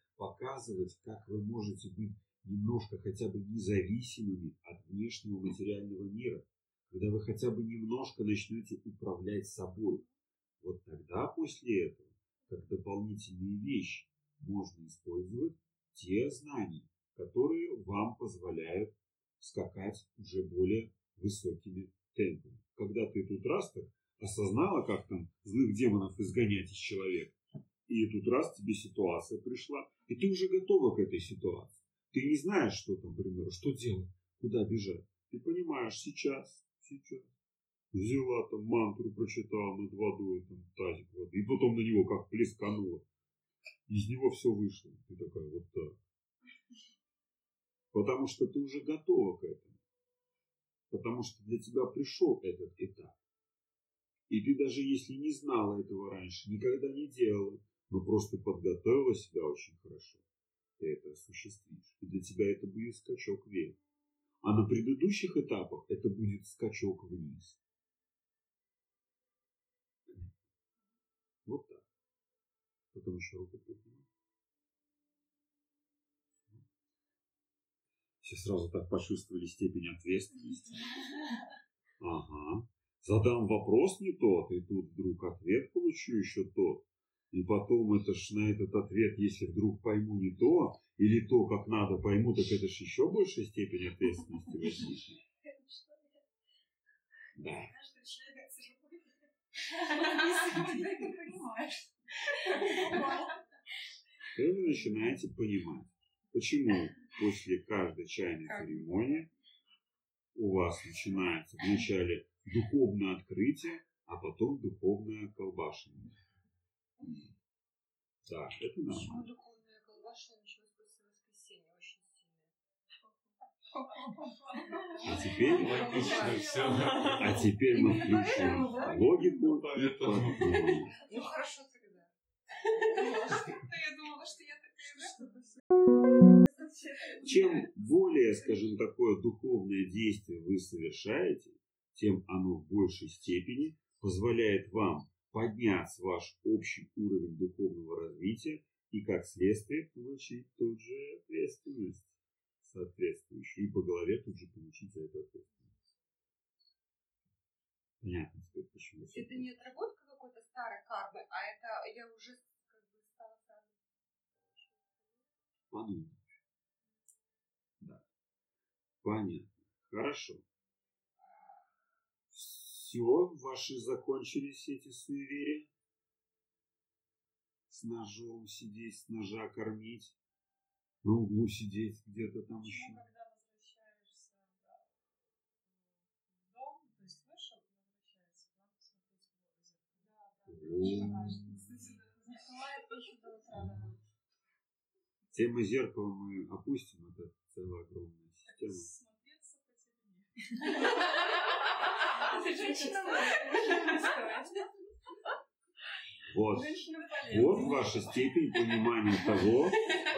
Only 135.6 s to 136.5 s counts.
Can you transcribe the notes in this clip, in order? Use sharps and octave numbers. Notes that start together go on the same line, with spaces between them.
F#4
B3
C5
F#3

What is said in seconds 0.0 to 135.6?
показывать, как вы можете быть немножко хотя бы независимыми от внешнего материального мира. Когда вы хотя бы немножко начнете управлять собой. Вот тогда после этого, как дополнительные вещи, можно использовать те знания, которые вам позволяют скакать уже более высокими темпами. Когда ты тут раз так осознала, как там злых демонов изгонять из человека, и тут раз тебе ситуация пришла, и ты уже готова к этой ситуации. Ты не знаешь, что там, к примеру, что делать, куда бежать. Ты понимаешь, сейчас, сейчас. Взяла там мантру, прочитала над водой, там тазик воды, и потом на него как плесканула из него все вышло. Ты такая, вот так. Потому что ты уже готова к этому. Потому что для тебя пришел этот этап. И ты даже если не знала этого раньше, никогда не делала, но просто подготовила себя очень хорошо, ты это осуществишь. И для тебя это будет скачок вверх. А на предыдущих этапах это будет скачок вниз. Вот так. Потом еще руку подниму. Все сразу так почувствовали степень ответственности. Ага. Задам вопрос не тот, и тут вдруг ответ получу еще тот. И потом это ж на этот ответ, если вдруг пойму не то, или то, как надо пойму, так это ж еще большая степень ответственности возникнет. Да. Вы начинаете понимать, почему после каждой чайной церемонии у вас начинается вначале духовное открытие, а потом духовное колбашение. Да, это нормально. Почему духовное колбашение началось после воскресенья? Очень. А теперь, а теперь мы включим логику и подумаем. Ну хорошо тогда. Я думала, что я такая,